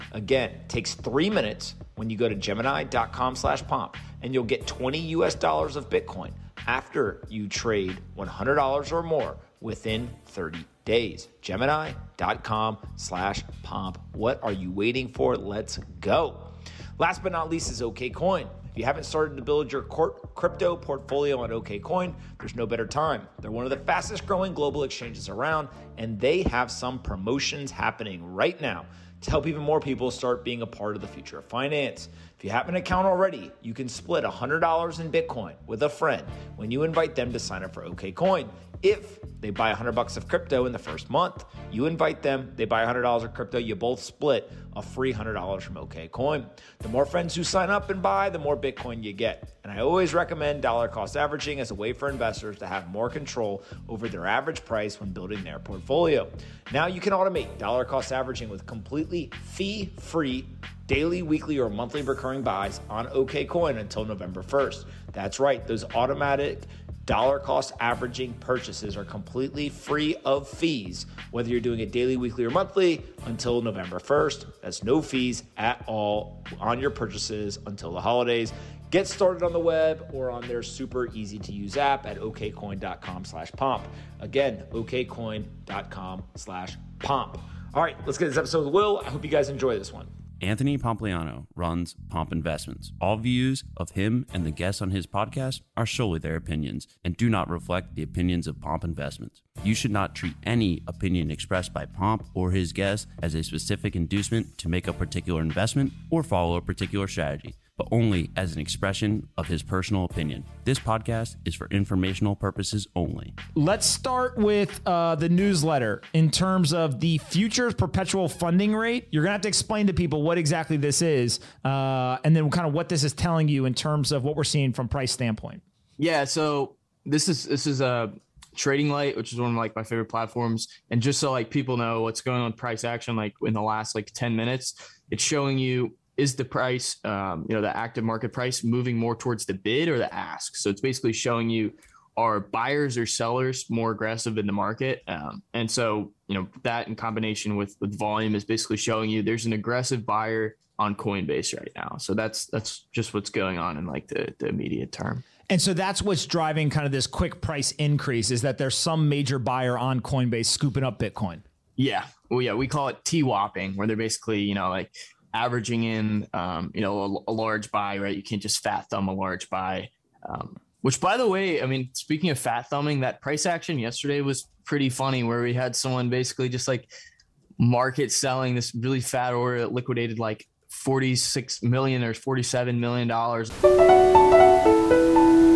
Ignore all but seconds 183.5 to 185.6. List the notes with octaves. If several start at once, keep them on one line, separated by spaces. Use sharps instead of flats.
F#4 D5
E5
F#5
A5
E5
F#5
E4 A4
B4
A5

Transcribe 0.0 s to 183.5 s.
Again, takes three minutes when you go to gemini.com slash pomp and you'll get 20 US dollars of Bitcoin after you trade $100 or more within 30 days. Gemini.com slash pomp. What are you waiting for? Let's go. Last but not least is OKCoin. If you haven't started to build your crypto portfolio on OKCoin, there's no better time. They're one of the fastest growing global exchanges around, and they have some promotions happening right now to help even more people start being a part of the future of finance. If you have an account already, you can split $100 in Bitcoin with a friend when you invite them to sign up for OKCoin. If they buy 100 bucks of crypto in the first month, you invite them, they buy $100 of crypto, you both split a free $100 from OKCoin. The more friends who sign up and buy, the more Bitcoin you get. And I always recommend dollar cost averaging as a way for investors to have more control over their average price when building their portfolio. Now you can automate dollar cost averaging with completely fee free daily, weekly, or monthly recurring buys on OKCoin until November 1st. That's right, those automatic dollar cost averaging purchases are completely free of fees, whether you're doing it daily, weekly, or monthly until November 1st. That's no fees at all on your purchases until the holidays. Get started on the web or on their super easy to use app at okcoin.com slash pomp. Again, okcoin.com slash pomp. All right, let's get this episode with Will. I hope you guys enjoy this one. Anthony Pompliano runs Pomp Investments. All views of him and the guests on his podcast are solely their opinions and do not reflect the opinions of Pomp Investments. You should not treat any opinion expressed by Pomp or his guests as a specific inducement to make a particular investment or follow a particular strategy but only as an expression of his personal opinion. This podcast is for informational purposes only. Let's start with uh, the newsletter in terms of the futures perpetual funding rate. You're going to have to explain to people what exactly this is uh, and then kind of what this is telling you in terms of what we're seeing from price standpoint. Yeah, so this is this is a TradingLite which is one of like my favorite platforms and just so like people know what's going on with price action like in the last like 10 minutes it's showing you is the price, um, you know, the active market price moving more towards the bid or the ask? So it's basically showing you are buyers or sellers more aggressive in the market? Um, and so, you know, that in combination with with volume is basically showing you there's an aggressive buyer on Coinbase right now. So that's that's just what's going on in like the, the immediate term. And so that's what's driving kind of this quick price increase is that there's some major buyer on Coinbase scooping up Bitcoin. Yeah. Well, yeah, we call it TWAPing, where they're basically, you know, like averaging in, um, you know, a, a, large buy, right? You can't just fat thumb a large buy. Um, which, by the way, I mean, speaking of fat thumbing, that price action yesterday was pretty funny, where we had someone basically just like market selling this really fat order that liquidated like 46 million or 47 million dollars